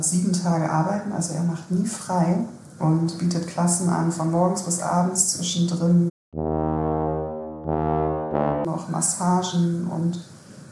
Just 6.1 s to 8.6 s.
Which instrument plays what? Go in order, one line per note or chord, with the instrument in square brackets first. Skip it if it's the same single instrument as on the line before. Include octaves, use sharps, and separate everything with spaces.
[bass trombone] D#2
D#2
D2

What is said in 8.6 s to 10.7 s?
noch Massagen und